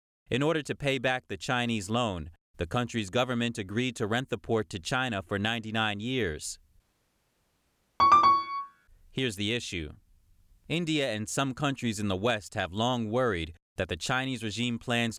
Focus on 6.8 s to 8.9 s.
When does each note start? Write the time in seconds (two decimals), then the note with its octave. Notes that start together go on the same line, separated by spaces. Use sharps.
8.00 C#6
8.12 D6
8.23 C#6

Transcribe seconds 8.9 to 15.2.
Here's the issue India and some countries in the West have long worried that the Chinese regime plans